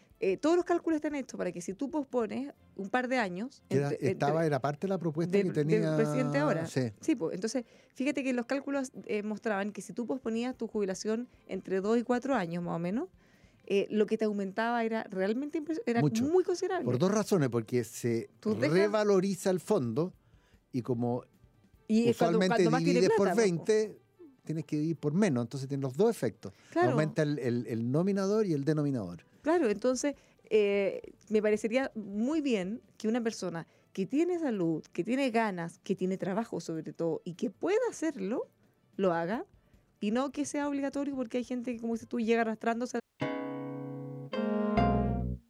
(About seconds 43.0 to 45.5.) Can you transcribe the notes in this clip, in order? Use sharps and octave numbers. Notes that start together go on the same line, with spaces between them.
C#3 B3 D#4
G#3 A#3 C5
B1 A#2 C4 F5